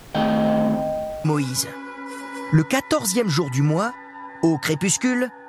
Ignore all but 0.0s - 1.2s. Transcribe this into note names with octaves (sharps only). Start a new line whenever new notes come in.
D#3 A3 C4 D#4 D#5 G5